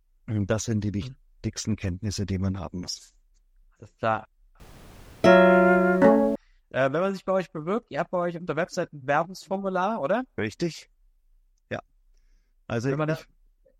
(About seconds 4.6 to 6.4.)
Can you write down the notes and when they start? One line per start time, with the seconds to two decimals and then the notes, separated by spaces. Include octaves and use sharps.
5.24 F#3 F4 E5
6.02 A3 C#4